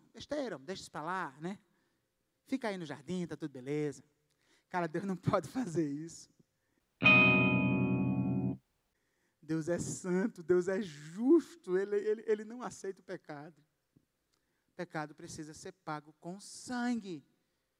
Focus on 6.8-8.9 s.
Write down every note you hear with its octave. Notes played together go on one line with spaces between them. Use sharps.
C2 F#2 B2 D#5